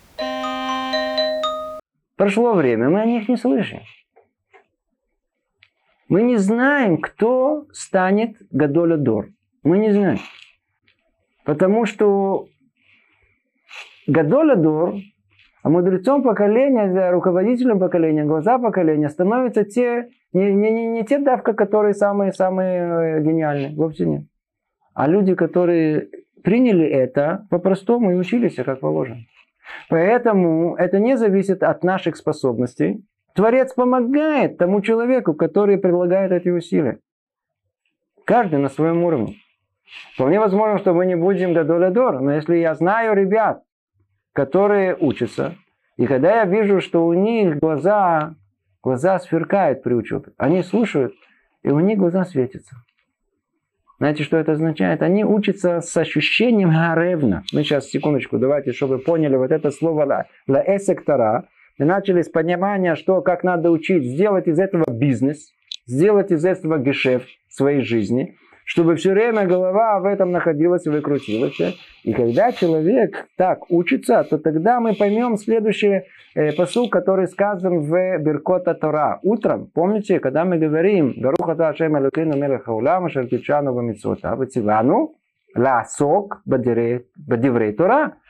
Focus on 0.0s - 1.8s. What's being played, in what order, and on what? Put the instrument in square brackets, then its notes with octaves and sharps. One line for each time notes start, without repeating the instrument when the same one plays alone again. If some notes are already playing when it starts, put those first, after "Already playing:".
[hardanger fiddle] C4 [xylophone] D#5
[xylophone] D#6
C6
D#5
D#5
D#6